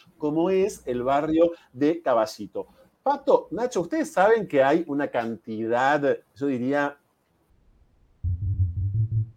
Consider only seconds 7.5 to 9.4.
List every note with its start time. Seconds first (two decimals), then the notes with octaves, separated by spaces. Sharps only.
8.24 F2
8.42 G2
8.54 G2
8.59 F2
8.76 G2
8.94 A2
9.11 A2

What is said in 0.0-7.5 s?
como es el barrio de Caballito. Pato, Nacho, ustedes saben que hay una cantidad, yo diría,